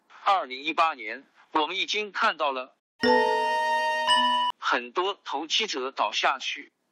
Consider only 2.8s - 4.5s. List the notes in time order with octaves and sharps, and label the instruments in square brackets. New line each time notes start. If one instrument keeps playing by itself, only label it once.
[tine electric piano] B3 [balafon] A4 B4 A5 [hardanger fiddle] D#5 A#5 [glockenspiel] A#6
[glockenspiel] B5 A6 F#7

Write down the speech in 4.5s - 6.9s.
很多投机者倒下去，